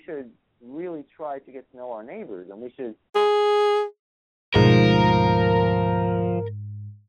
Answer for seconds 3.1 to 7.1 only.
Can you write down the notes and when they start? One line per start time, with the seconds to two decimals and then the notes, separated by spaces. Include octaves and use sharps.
3.15 G#4
4.55 D2 G#2 B2 F3 A#4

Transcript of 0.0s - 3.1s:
should really try to get to know our neighbors, and we should,